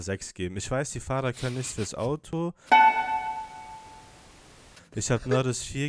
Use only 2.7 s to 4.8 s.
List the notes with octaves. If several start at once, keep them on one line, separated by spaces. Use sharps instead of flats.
F#5 A5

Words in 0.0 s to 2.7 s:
6 geben. Ich weiß, die Fahrer können nichts fürs Auto.